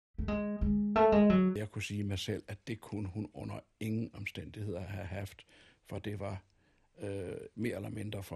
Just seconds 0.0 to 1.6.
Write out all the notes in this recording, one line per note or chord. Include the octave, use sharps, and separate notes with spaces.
A3
G#3
G#3
A3
G#3
F#3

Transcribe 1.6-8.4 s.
jeg kunne sige mig selv, at det kunne hun under ingen omstændigheder have haft, for det var øh, mere eller mindre for